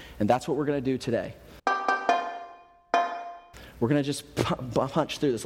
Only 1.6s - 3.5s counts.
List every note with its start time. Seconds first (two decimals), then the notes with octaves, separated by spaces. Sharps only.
1.67 G4
1.88 G4
2.09 F4
2.94 F4